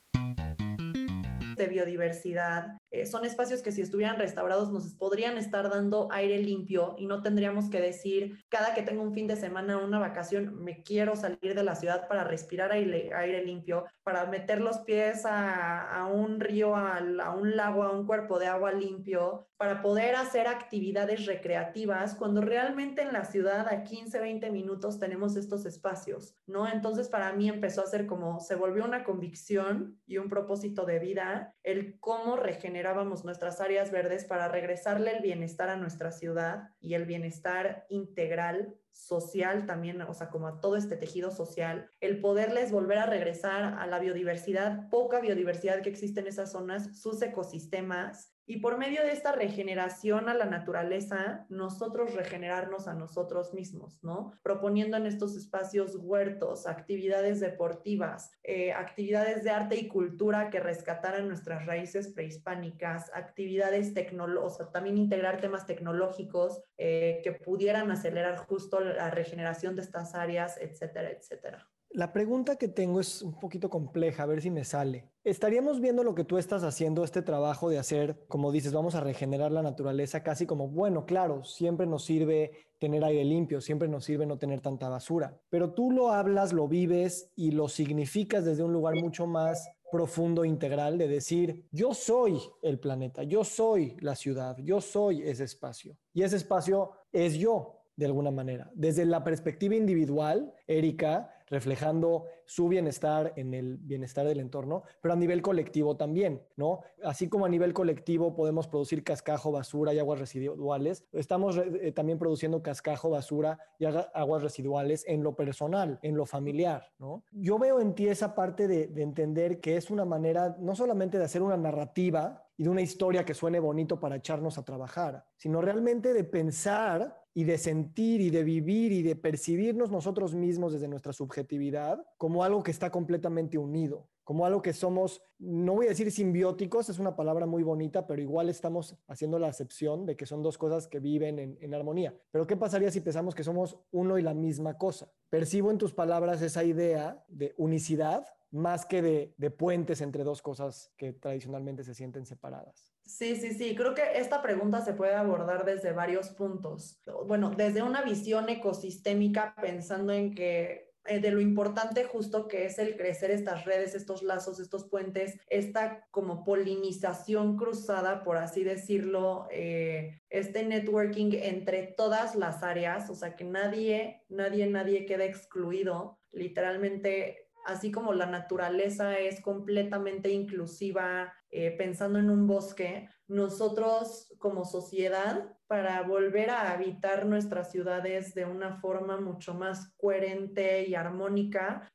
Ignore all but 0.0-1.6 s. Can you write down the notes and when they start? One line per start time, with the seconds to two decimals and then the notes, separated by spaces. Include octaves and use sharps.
0.14 B2
0.37 D#2
0.59 G#2
0.79 E3
0.94 C4
1.08 F#2
1.23 B1
1.41 A#2